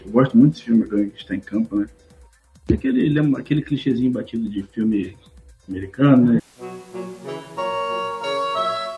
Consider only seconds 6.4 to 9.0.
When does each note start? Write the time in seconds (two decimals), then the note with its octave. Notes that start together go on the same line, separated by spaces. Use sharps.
6.58 B2 F#3
6.91 A#2 F#3
7.23 C#3 E3
7.56 A#2 F#3 A#4 C#5
7.89 A#2 F#3
8.21 C#3 E3 A#4 C#5
8.54 A#2 F#3 C#5 E5